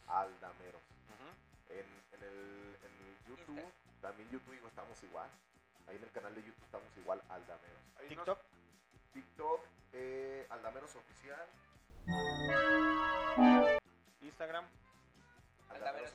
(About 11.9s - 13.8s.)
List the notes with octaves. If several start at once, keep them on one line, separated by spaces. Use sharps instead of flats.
F2 D3 A#6
D#4 C#5 E5 B5
B3 D4 D#4 G#4 D5 G5
A4 D5